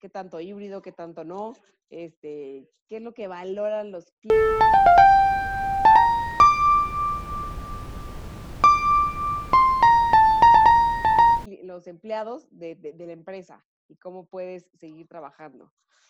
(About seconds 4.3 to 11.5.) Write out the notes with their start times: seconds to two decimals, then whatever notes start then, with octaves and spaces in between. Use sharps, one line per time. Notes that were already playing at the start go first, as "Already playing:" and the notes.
Already playing: A4
4.61 A5
4.74 G5
4.86 F5
4.98 G5
5.85 A5
5.96 A#5
6.40 D6
8.64 D6
9.53 C6
9.83 A#5
10.13 A5
10.42 A#5
10.54 A5
10.66 A#5
11.05 A5
11.19 A#5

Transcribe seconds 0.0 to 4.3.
¿Qué tanto híbrido, qué tanto no? Este, ¿Qué es lo que valoran los,